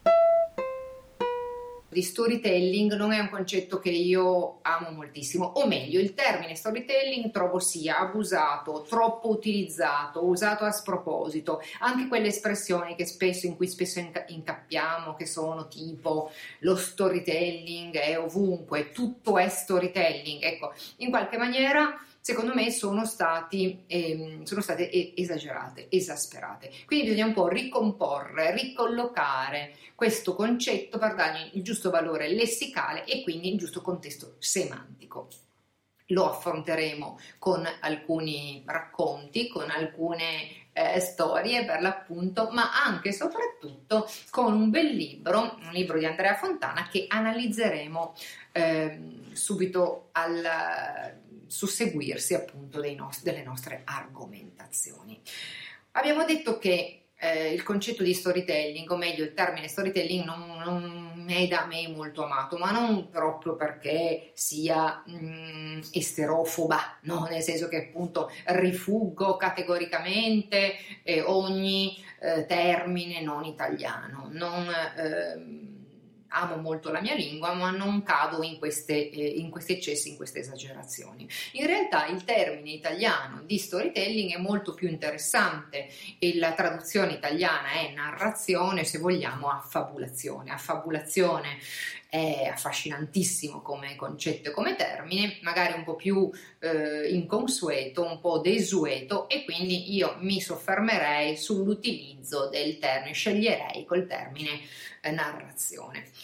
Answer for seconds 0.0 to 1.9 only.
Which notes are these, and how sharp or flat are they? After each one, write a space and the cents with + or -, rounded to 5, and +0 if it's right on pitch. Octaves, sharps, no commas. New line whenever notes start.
E5 +25
C5 +0
B4 -30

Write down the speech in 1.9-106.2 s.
di storytelling non è un concetto che io amo moltissimo, o meglio, il termine storytelling trovo sia abusato, troppo utilizzato, usato a sproposito, anche quelle espressioni spesso, in cui spesso incappiamo, che sono tipo lo storytelling è ovunque, tutto è storytelling, ecco, in qualche maniera secondo me sono, stati, ehm, sono state esagerate, esasperate. Quindi bisogna un po' ricomporre, ricollocare questo concetto per dargli il giusto valore lessicale e quindi il giusto contesto semantico. Lo affronteremo con alcuni racconti, con alcune eh, storie per l'appunto, ma anche e soprattutto con un bel libro, un libro di Andrea Fontana che analizzeremo eh, subito al susseguirsi appunto nost- delle nostre argomentazioni. Abbiamo detto che eh, il concetto di storytelling, o meglio il termine storytelling, non, non è da me molto amato, ma non proprio perché sia mh, mm, esterofoba, no? nel senso che appunto rifuggo categoricamente eh, ogni eh, termine non italiano. Non, ehm, amo molto la mia lingua, ma non cado in, queste, eh, in questi eccessi, in queste esagerazioni. In realtà il termine italiano di storytelling è molto più interessante e la traduzione italiana è narrazione, se vogliamo, affabulazione. Affabulazione è affascinantissimo come concetto e come termine, magari un po' più eh, inconsueto, un po' desueto e quindi io mi soffermerei sull'utilizzo del termine, sceglierei col termine eh, narrazione.